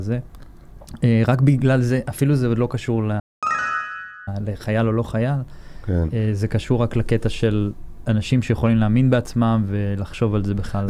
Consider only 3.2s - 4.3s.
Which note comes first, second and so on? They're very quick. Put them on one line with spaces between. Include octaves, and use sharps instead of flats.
D#6 E6 A#6 G#6 F#6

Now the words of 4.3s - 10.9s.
לחייל או לא חייל, כן. זה קשור רק לקטע של אנשים שיכולים להאמין בעצמם ולחשוב על זה בכלל.